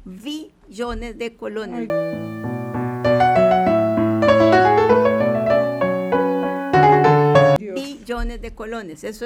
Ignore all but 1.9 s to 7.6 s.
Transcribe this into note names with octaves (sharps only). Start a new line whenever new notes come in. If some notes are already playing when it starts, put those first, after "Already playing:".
Already playing: E3 D5
A2
B2
B2
B2 D5
F#5
F#3 E5
F#5
A2 E5
A2
D5
A2 C#5
E4
F#4
A2
G#4
A4
A3 B4
C#5
B2 D5
E5
E5
C#4 D5
F#3 C#5
C#4 B4
C#4
D3 F#4
G#4
F#4
D3 A4
C#3 C#5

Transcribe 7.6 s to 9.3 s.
billones de colones. Eso